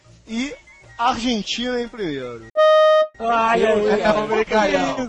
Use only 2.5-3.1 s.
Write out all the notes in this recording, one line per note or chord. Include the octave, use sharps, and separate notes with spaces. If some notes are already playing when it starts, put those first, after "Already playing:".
D#5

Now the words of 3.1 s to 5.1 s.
Ai, ai, ai. É brincalhão.